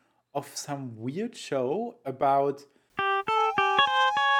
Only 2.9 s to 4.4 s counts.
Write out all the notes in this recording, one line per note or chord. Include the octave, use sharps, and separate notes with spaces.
G4
A4 A5
G#5
G5
G4 G#5
C#5
C5
C#5